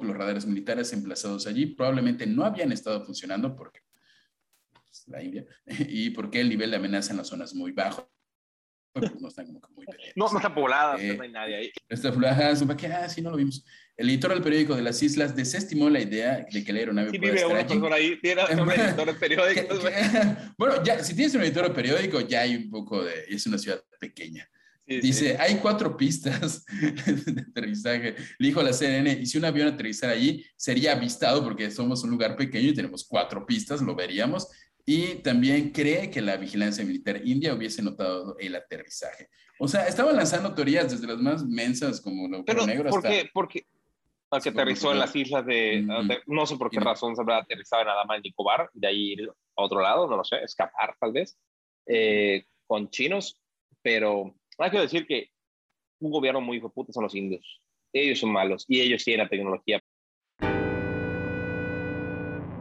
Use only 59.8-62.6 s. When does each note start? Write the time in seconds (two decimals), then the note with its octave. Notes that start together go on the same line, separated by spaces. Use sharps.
60.42 G1 F2 A#2 D3 D#4 G4 A4 B4